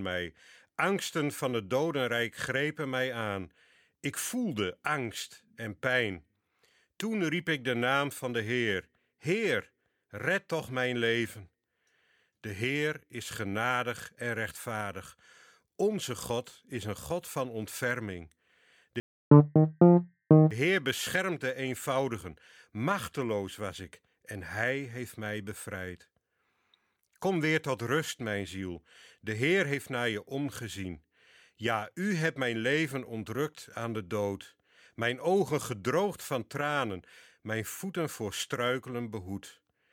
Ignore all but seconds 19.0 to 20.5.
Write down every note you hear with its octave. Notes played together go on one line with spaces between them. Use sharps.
D3
D#3
F3
D#3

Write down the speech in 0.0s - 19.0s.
mij. Angsten van het dodenrijk grepen mij aan. Ik voelde angst en pijn. Toen riep ik de naam van de Heer. Heer, red toch mijn leven. De Heer is genadig en rechtvaardig. Onze God is een God van ontferming. De